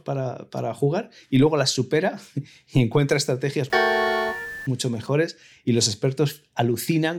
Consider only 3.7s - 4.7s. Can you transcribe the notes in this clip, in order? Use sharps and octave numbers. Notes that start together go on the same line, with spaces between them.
A3 F#4 A#4 G5 G6 A6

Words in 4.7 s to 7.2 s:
mucho mejores y los expertos alucinan